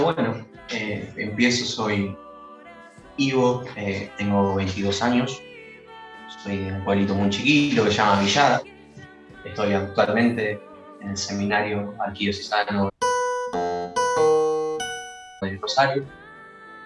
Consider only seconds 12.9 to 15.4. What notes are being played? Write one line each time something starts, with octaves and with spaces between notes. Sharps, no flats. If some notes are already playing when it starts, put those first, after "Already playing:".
B4
F2
B4
D#3
F#5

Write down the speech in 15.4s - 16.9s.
de Rosario,